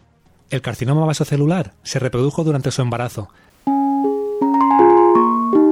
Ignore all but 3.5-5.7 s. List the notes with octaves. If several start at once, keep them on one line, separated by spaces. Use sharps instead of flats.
C#4 G#5
G#4
C#4 A#5
A#5
C6
G#5
F4 G#4 A#5
A#5
C6
A#3 C#6
D#4 G4